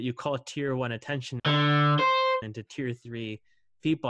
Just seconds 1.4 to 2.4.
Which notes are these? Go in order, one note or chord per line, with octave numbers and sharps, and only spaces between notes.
D3
C5